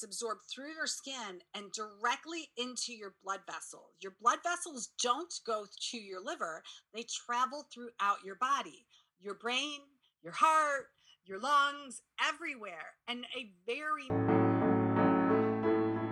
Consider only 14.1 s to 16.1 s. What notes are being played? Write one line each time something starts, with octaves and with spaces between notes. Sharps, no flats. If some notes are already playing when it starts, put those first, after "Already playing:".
Already playing: A1 A2 F#3 A3
A1 A2 F#3 A3
A1 A2 F#3 A3
A1 A2 F#3 A3
A2 A3 E4
A2 A3 E4
E4